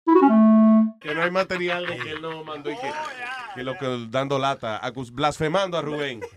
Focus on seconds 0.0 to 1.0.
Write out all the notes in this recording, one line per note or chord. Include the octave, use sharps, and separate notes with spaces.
E4
F#4
C#4
A3